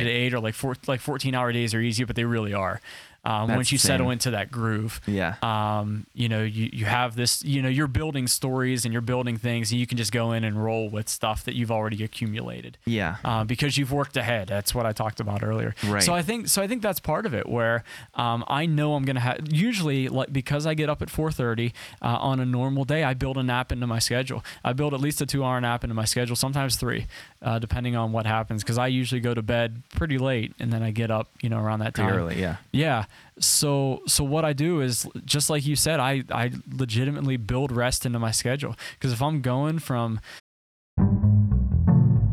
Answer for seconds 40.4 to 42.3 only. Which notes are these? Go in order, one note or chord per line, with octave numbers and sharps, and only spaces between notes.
F#1 G#2 G3
G#2
B1
E1
A#2 C#3 F3 A3
G#1